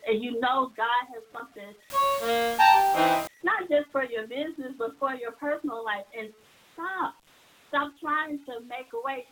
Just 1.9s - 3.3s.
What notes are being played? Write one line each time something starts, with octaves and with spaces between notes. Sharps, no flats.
C#5
A#3
G5 A5 A#5
G4
E3 C4 D#4